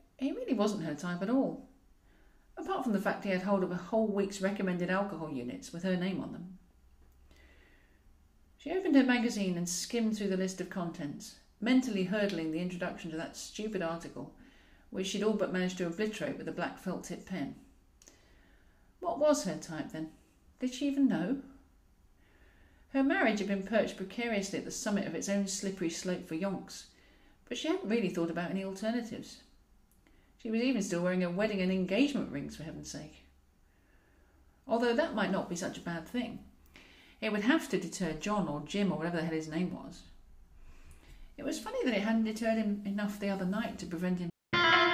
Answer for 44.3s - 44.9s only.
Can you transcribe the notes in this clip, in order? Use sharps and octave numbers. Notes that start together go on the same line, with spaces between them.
F4
E4
F4